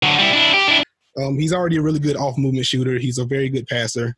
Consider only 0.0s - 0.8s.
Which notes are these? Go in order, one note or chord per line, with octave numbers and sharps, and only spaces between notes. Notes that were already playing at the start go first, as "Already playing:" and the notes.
D3 F#3
G3 E4
D4 E4
G4
D4 E4